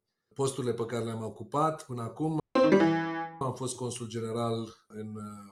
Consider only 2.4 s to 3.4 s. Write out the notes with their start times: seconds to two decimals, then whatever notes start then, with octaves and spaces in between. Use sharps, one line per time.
2.55 C4
2.64 D#3
2.72 G3
2.80 E3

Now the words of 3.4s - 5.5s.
Am fost consul general în